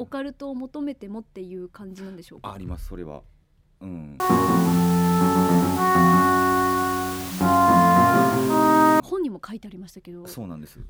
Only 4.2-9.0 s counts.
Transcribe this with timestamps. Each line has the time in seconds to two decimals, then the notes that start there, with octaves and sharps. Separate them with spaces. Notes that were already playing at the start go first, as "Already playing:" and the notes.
Already playing: F#4
4.29 F#2 A#2
4.48 F2 A2
4.66 F2 A4
5.21 F#2
5.35 F#2
5.49 F2
5.62 F#2
5.77 F#4
5.95 F2
6.13 F#2
7.41 F#2 F4
7.68 F2 A2
7.96 F#2 A#2
8.14 A2 C3
8.32 A2 C3
8.50 D#4